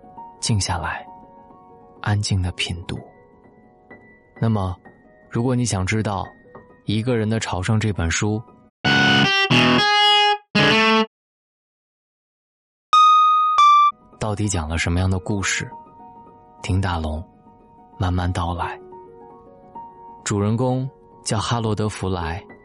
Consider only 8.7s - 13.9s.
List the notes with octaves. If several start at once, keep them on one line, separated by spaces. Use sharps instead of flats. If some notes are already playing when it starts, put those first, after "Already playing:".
C#2 F#5
G4
B2 E3
G#4
D3 G#3
A3
D#6
D6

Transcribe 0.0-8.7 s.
静下来，安静的品读。那么，如果你想知道《一个人的朝圣》这本书